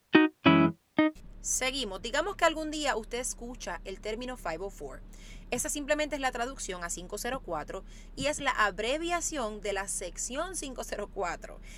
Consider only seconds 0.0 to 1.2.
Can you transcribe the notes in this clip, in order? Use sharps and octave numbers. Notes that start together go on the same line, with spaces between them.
D#4 F#4
F#2 E3 G#3 C#4 E4
D#4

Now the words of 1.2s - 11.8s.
Seguimos. Digamos que algún día usted escucha el término 504. Esa simplemente es la traducción a 504 y es la abreviación de la sección 504.